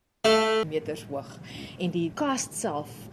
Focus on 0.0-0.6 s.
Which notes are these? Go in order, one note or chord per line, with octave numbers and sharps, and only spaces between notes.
A3